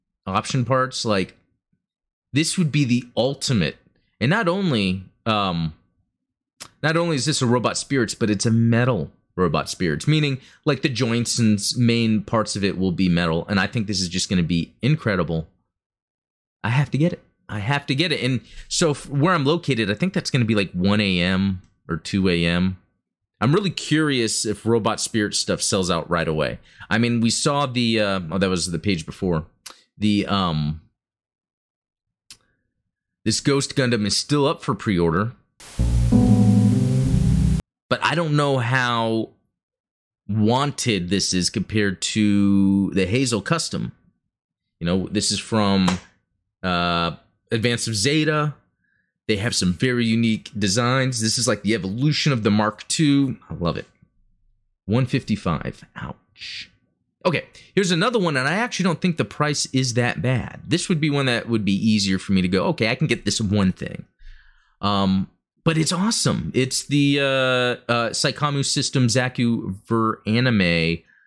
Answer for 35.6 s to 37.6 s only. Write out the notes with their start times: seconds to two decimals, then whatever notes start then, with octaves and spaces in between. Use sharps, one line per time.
35.79 A#1
36.12 A2 G3 G#3 B3
36.72 C3
37.04 D#1 B1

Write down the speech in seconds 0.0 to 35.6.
option parts. Like this would be the ultimate. And not only, um, not only is this a robot spirits, but it's a metal robot spirits, meaning like the joints and main parts of it will be metal. And I think this is just going to be incredible. I have to get it. I have to get it. And so where I'm located, I think that's going to be like 1 a.m. or 2 a.m. I'm really curious if Robot Spirit stuff sells out right away. I mean, we saw the uh, oh that was the page before. The um this Ghost Gundam is still up for pre-order,